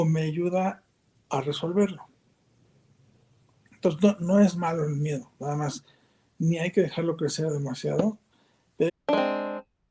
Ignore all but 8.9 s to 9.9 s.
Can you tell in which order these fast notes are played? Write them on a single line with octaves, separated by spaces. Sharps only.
D4 G#3 C4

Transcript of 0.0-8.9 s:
me ayuda a resolverlo. Entonces no, no, es malo el miedo, nada más ni hay que dejarlo crecer demasiado, pero